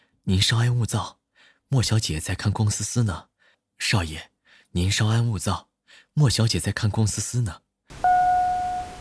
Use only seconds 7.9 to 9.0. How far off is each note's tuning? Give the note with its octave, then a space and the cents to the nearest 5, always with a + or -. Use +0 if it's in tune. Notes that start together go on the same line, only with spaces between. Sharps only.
F#5 -30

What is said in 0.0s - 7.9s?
您稍安勿躁，莫小姐在看龚思思呢。少爷，您稍安勿躁。莫小姐在看龚思思呢，